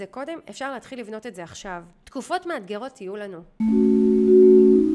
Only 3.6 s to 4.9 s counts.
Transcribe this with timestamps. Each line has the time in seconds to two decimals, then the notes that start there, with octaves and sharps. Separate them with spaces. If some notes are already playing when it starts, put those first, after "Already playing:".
Already playing: A3
3.68 C#4 F#4
3.84 A3
3.98 C#4 F#4
4.12 A3
4.28 C#4 F#4
4.43 A3
4.58 C#4 F#4
4.73 D#4